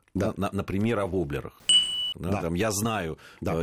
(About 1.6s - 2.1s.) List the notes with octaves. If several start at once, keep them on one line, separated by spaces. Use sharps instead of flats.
F#7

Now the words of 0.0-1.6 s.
Да. на, например, о воблерах.